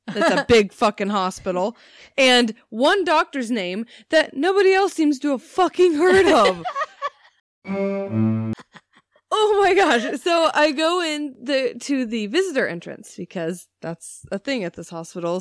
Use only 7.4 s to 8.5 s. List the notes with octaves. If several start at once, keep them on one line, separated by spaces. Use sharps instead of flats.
G3
A2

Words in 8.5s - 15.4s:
oh my gosh. So I go in the, to the visitor entrance because that's a thing at this hospital.